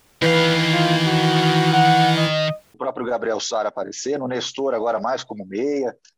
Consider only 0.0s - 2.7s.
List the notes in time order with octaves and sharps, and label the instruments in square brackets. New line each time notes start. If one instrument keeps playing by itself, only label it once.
[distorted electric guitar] D#3 F5 [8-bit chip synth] E3 E4 [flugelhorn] B4
[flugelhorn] F4
F#4
F#5
D#5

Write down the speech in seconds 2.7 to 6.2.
próprio Gabriel Sara aparecendo, o Nestor agora mais como meia.